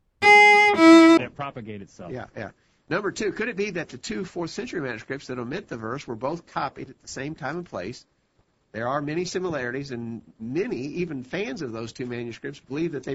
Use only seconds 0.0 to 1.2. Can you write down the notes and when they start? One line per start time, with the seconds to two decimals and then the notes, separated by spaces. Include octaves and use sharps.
0.23 G#4
0.77 E4